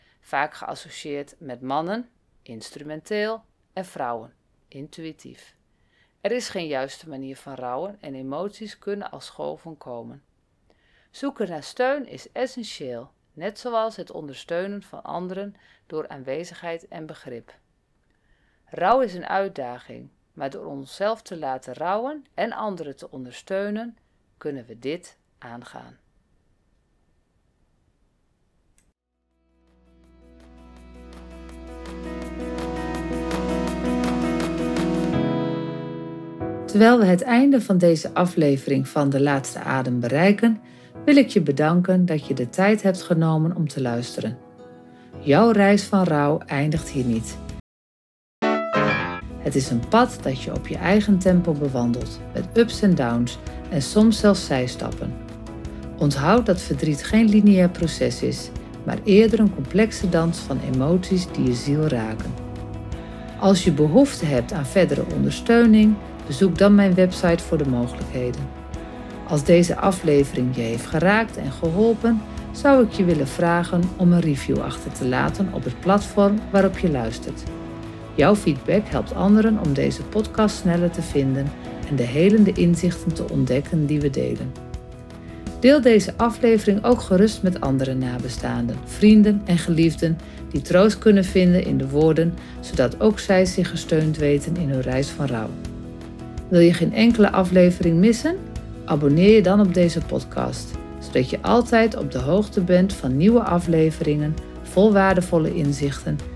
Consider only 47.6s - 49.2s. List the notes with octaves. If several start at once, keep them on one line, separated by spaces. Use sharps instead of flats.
A3 D4 F#4 E5
E5
D2 D3 G#3 C5 D#5 E6
A1 G#6 D7
F2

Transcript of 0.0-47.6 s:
vaak geassocieerd met mannen, instrumenteel, en vrouwen, intuïtief. Er is geen juiste manier van rouwen en emoties kunnen als golven komen. Zoeken naar steun is essentieel, net zoals het ondersteunen van anderen door aanwezigheid en begrip. Rouw is een uitdaging, maar door onszelf te laten rouwen en anderen te ondersteunen, kunnen we dit aangaan. Terwijl we het einde van deze aflevering van De Laatste Adem bereiken, wil ik je bedanken dat je de tijd hebt genomen om te luisteren. Jouw reis van rouw eindigt hier niet.